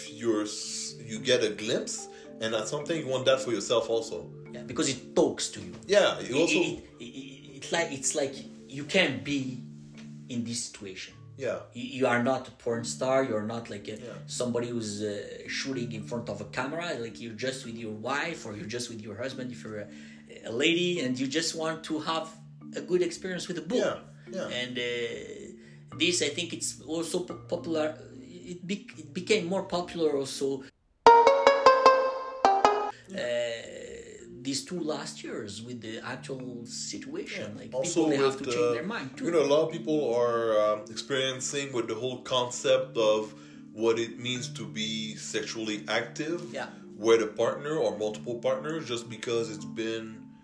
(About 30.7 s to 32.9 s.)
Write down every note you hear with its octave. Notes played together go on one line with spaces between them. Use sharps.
A#4
C#5
C#5
C5
C5
G4
G#4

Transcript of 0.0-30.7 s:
you're you get a glimpse, and that's something you want that for yourself also. Yeah, because it talks to you. Yeah. You It- also. it, it, it, it's like it's like you can't be in this situation. Yeah. You, you are not a porn star. You're not like a, Yeah. somebody who's uh, shooting in front of a camera. Like you're just with your wife or you're just with your husband if you're a, a lady, and you just want to have a good experience with a book. Yeah, yeah. And uh, this, I think, it's also po- popular. It, be, it became more popular also.